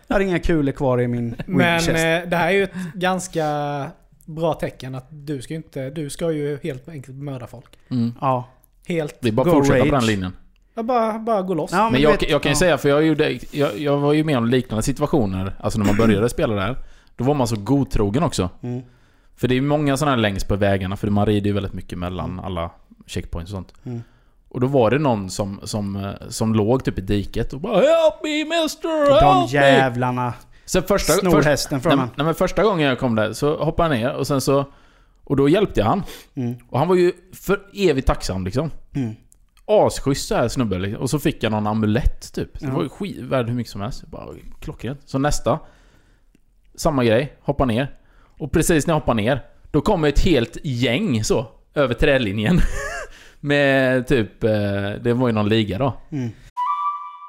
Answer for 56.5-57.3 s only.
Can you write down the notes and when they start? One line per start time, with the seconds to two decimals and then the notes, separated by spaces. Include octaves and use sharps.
56.57 B5
56.66 D6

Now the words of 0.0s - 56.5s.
Jag har inga kulor kvar i min Men eh, det här är ju ett ganska bra tecken att du ska ju inte... Du ska ju helt enkelt mörda folk. Mm. Ja. Helt... Det är bara Go att fortsätta på den linjen. Ja, bara, bara gå loss. ja Men du jag, vet- jag kan ju ja. säga, för jag, gjorde, jag, jag var ju med om liknande situationer, alltså när man började spela där. Då var man så godtrogen också. Mm. För det är många sådana här längs på vägarna, för man rider ju väldigt mycket mellan alla checkpoints och sånt. Mm. Och då var det någon som, som, eh, som låg typ i diket och bara 'Help me mister, De help me!' jävlarna Så första, snor hästen från nej, nej, men första gången jag kom där så hoppade jag ner och sen så... Och då hjälpte jag han. Mm. Och han var ju för evigt tacksam liksom. Mm. Asschysst här snubbe liksom. Och så fick jag någon amulett typ. Det Ja. var ju skit, värd hur mycket som helst. Bara klockrent. Så nästa. Samma grej. Hoppa ner. Och precis när jag hoppar ner, då kommer ett helt gäng så. Över trälinjen. Med typ... eh, Det var ju någon liga då. Mm.